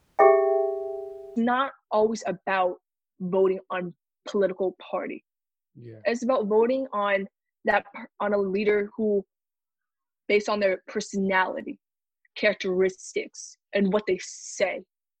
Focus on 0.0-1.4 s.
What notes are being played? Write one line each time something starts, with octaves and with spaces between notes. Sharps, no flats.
G4 G#4 E5 G5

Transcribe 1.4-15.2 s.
not always about voting on political party. Yeah. It's about voting on that on a leader who based on their personality, characteristics, and what they say,